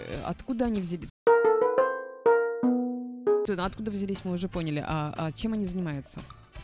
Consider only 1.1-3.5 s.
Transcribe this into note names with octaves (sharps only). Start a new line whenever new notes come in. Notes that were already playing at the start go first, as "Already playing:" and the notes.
A#4
A4
B4
C5
A#4
B3
G#4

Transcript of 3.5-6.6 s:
Откуда взялись, мы уже поняли. А, а чем они занимаются?